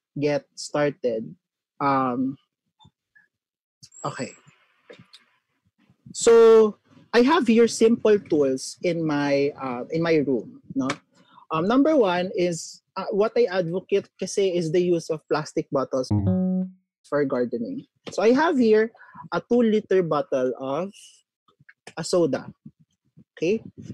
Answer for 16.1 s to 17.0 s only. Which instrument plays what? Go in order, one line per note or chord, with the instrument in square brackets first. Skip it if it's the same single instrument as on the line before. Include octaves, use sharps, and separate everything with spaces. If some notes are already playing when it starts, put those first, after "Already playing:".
[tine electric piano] G#2
G2
F#3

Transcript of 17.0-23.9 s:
for gardening. So I have here a two liter bottle of a soda. Okay,